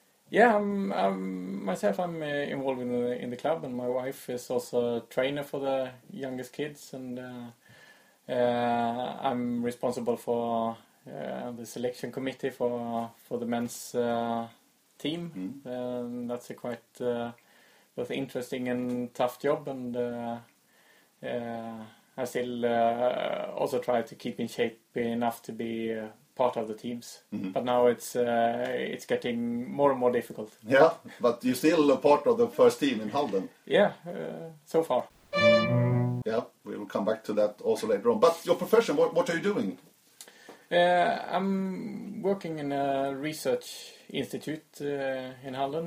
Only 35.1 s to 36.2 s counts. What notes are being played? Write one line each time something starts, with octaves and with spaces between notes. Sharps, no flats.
A2 F3 D5
B2